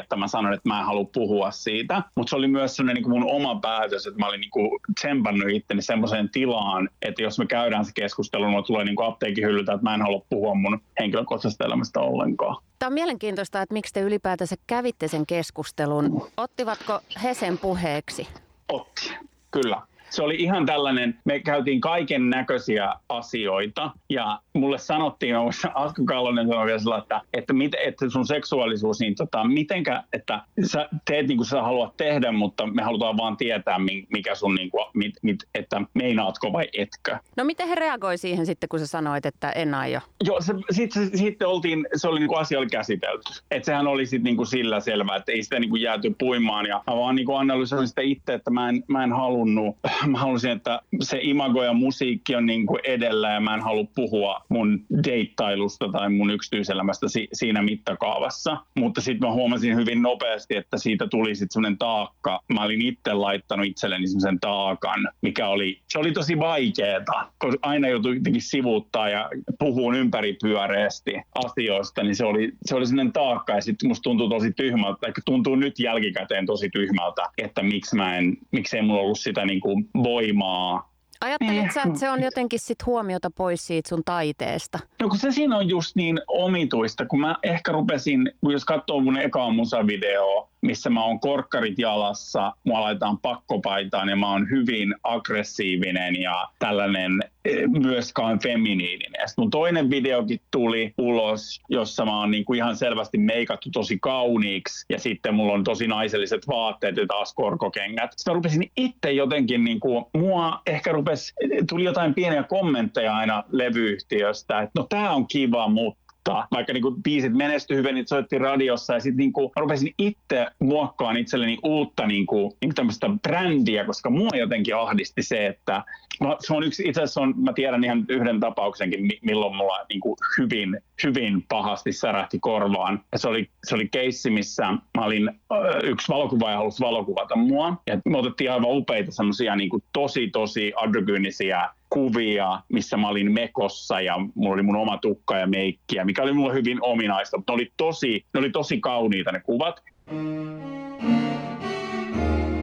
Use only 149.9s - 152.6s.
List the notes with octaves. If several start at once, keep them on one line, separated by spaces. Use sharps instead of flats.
D#3
C#4
D3 F#3 A#3 C4 D4
A3 F#4 G4
D#2 G#3 F4